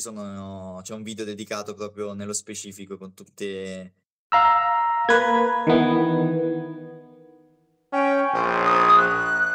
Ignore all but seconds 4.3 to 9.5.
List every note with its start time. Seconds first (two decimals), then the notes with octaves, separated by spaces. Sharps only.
4.32 F5 A#5 E6
5.09 A#3 B4 G#6
5.67 D#3 E3 B3
7.93 C#4 G5
8.34 A#1 C5
8.64 D#6
8.98 F#6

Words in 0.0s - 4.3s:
sono, c'è un video dedicato proprio nello specifico con tutte,